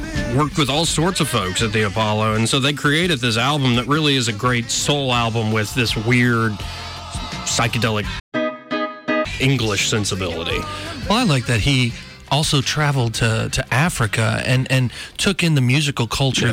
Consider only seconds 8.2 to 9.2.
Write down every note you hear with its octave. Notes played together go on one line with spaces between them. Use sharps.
B3 D#4 G#4
B3 D#4 G#4
B3 D#4 G#4